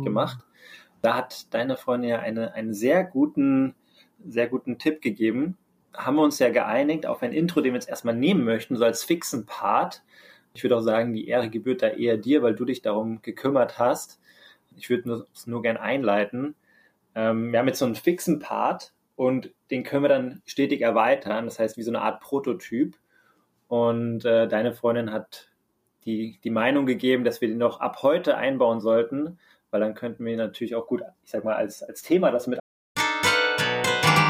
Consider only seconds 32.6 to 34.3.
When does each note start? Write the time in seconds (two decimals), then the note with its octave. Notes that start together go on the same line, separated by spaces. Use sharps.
32.96 D4 D#4 A4
33.23 A4 B4 C5 F5 F#5
33.58 B2 F#3 B3
33.84 B4 C5
34.03 D#3 E3 F#3 G#3 A#3 D4
34.16 G#3 G4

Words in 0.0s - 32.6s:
gemacht. Da hat deine Freundin ja eine, einen sehr guten, sehr guten Tipp gegeben. Haben wir uns ja geeinigt auf ein Intro, den wir jetzt erstmal nehmen möchten, so als fixen Part. Ich würde auch sagen, die Ehre gebührt da eher dir, weil du dich darum gekümmert hast. Ich würde es nur, nur gern einleiten. Ähm, wir haben jetzt so einen fixen Part und den können wir dann stetig erweitern. Das heißt, wie so eine Art Prototyp. Und äh, deine Freundin hat die, die Meinung gegeben, dass wir den noch ab heute einbauen sollten, weil dann könnten wir natürlich auch gut, ich sag mal, als, als Thema das mit